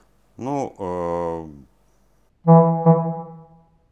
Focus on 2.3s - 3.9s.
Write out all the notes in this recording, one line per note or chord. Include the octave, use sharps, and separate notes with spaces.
E3
E3